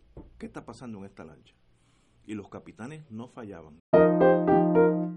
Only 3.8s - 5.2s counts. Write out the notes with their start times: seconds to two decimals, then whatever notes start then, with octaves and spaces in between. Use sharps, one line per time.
3.93 F3 D#4 A#4 D#5
4.20 G4 C5
4.47 F3 D#4 G4
4.75 F4 A#4